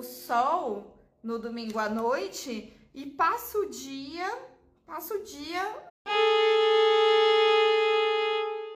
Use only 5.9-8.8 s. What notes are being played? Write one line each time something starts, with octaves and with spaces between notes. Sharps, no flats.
G#4 A4